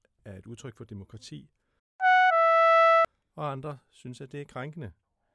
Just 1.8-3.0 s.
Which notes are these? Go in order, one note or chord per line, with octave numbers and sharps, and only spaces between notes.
F#5
E5